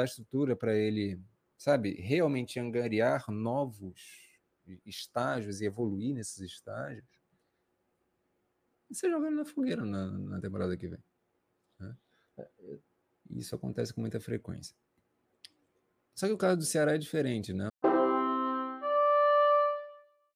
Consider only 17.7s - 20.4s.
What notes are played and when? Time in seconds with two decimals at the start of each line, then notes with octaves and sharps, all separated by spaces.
17.84 C4 E4 G4 C5
18.82 D5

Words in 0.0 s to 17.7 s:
estrutura para ele, sabe, realmente angariar novos estágios e evoluir nesses estágios, você joga na fogueira na, na temporada que vem. Né? Isso acontece com muita frequência. Só que o caso do Ceará é diferente, né?